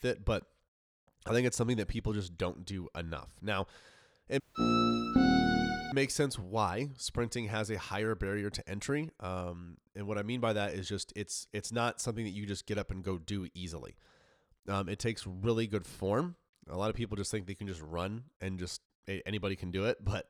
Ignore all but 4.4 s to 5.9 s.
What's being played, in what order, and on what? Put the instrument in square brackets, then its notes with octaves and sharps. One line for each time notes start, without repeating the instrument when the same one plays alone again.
[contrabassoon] A#1 [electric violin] E6
[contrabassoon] D#1 [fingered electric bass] C4 [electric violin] F#5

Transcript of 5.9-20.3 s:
makes sense why sprinting has a higher barrier to entry, um, and what I mean by that is just it's it's not something that you just get up and go do easily. Um, it takes really good form. A lot of people just think they can just run and just anybody can do it, but